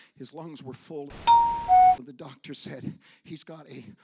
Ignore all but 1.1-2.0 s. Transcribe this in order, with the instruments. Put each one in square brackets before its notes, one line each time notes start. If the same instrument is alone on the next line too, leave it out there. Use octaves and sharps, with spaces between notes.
[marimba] A#5
[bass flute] F#5